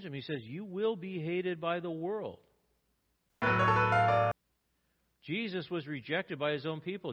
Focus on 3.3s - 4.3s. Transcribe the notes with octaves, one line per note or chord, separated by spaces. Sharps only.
A2 F#3 B4
C#5
A4
B4
F5
D5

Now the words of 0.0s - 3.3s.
them. He says, "You will be hated by the world."